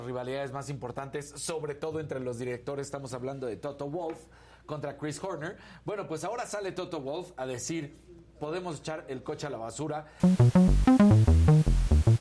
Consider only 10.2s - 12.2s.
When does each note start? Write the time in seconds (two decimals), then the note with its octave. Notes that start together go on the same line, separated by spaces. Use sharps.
10.23 F#3
10.40 B2
10.55 F#3
10.68 G1
10.87 C4
11.00 G#3
11.11 A2
11.27 E2
11.48 D#3
11.67 F1
11.91 D#2
12.07 A#2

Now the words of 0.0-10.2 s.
rivalidades más importantes, sobre todo entre los directores. Estamos hablando de Toto Wolff contra Chris Horner. Bueno, pues ahora sale Toto Wolff a decir podemos echar el coche a la basura.